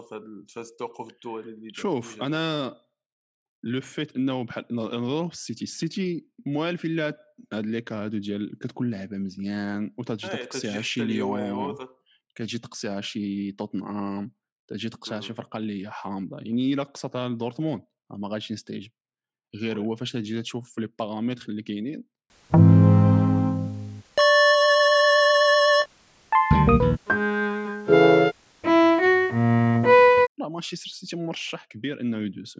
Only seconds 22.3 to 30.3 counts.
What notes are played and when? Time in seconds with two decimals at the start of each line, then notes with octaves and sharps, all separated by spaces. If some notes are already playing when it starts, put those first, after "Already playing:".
22.54 G#2 E3 C4
24.18 D5 C#6 A6
26.32 A5 C6
26.50 D2 D#3 G3
26.66 B1 A#3 D#6
26.80 A#1 D#2 B4
27.10 G#3 G6
27.88 C#3 E3 G#4 A4 F5
28.63 E4
29.01 F#4
29.32 A#2
29.85 B4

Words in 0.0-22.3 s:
في هذا التوقف الدولي اللي شوف أنا le fait إنه بحال نظروا في السيتي. السيتي موالفين لها هاد les هادو ديال كتكون لعبه مزيان وتجي تقصيها شي ليون كتجي تقصيها شي توتنهام. تجي تقصيها شي فرقة اللي هي حامضة. يعني إلا قصتها لدورتموند ما غاديش نستيجب. غير هو فاش تجي تشوف لي paramètres اللي كاينين